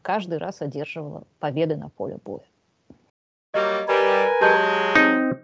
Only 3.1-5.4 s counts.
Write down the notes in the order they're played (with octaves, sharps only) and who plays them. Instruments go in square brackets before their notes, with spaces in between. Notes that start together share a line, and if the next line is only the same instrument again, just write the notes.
[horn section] F#3 G3 A#3 [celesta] D#5
[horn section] G3 [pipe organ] A#4 B4 G#5
[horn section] F#3 G#3 [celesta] G4 A5 G6
[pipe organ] C4 [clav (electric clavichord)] D#4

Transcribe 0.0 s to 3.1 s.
каждый раз одерживала победы на поле боя.